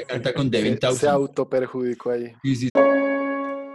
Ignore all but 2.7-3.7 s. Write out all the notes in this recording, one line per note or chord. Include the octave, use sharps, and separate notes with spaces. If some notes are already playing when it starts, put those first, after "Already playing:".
C#4 C#5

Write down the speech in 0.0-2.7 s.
canta con Devin Townsend. Se autoperjudicó ahí. Sí, sí,